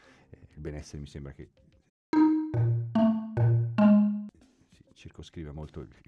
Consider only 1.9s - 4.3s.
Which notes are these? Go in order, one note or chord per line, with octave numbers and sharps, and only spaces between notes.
D#4
A#2
A3
A#2
G#3